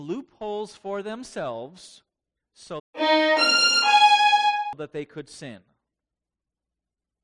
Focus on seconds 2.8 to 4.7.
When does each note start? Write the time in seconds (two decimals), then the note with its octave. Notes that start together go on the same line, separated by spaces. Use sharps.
2.99 D#4
3.40 F6
3.87 G#5